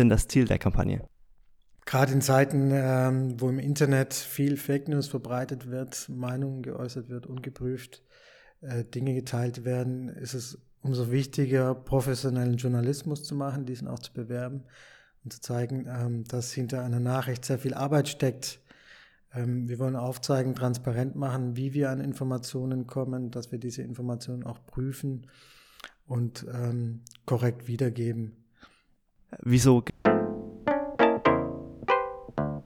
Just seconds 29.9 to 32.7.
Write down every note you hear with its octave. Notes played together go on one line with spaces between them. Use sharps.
G#2 F3 A3 B3 C4
C#4 D4
A#3 C#4 E4 A#4 D#5 A5
E2 C#3 E4 A#4 C5 D#5
G4 B4 C5
D2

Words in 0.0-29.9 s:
denn das Ziel der Kampagne? Gerade in Zeiten, ähm, wo im Internet viel Fake News verbreitet wird, Meinungen geäußert wird, ungeprüft äh, Dinge geteilt werden, ist es umso wichtiger, professionellen Journalismus zu machen, diesen auch zu bewerben und zu zeigen, ähm, dass hinter einer Nachricht sehr viel Arbeit steckt. Ähm, wir wollen aufzeigen, transparent machen, wie wir an Informationen kommen, dass wir diese Informationen auch prüfen und ähm, korrekt wiedergeben. Wieso